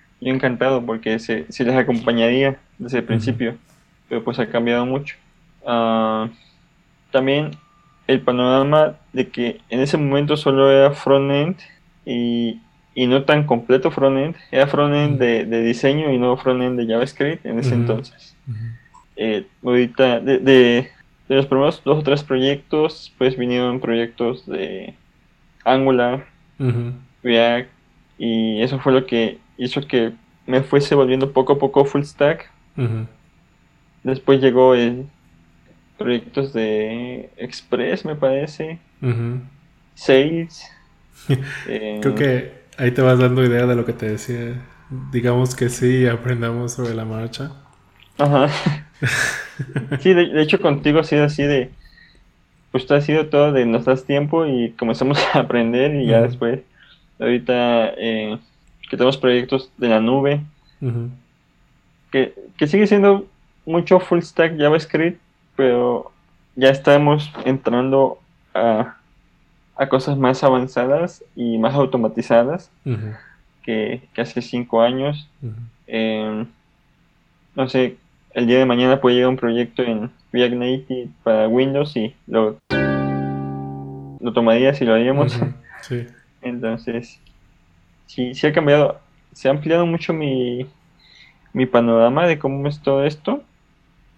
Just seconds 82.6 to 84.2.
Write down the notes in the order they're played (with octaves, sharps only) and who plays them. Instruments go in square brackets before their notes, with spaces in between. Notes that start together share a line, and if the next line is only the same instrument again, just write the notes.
[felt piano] C#2 D7 [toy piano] E4 C5 D5 [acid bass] G4